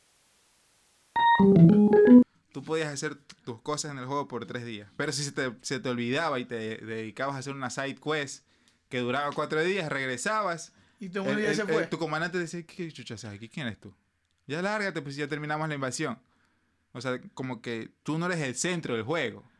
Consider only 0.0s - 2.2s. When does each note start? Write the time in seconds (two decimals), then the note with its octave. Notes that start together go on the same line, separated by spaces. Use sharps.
1.16 A#5
1.40 G3
1.56 E3
1.69 G#3
1.93 G#4
2.07 B3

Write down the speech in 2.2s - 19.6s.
tú podías hacer tus cosas en el juego por tres días. Pero si se te, se te olvidaba y te dedicabas a hacer una side quest que duraba cuatro días, regresabas. Y todo el el- el- tu comandante decía, ¿qué chucha haces aquí? ¿Quién eres tú? Ya lárgate, pues ya terminamos la invasión. O sea, como que tú no eres el centro del juego.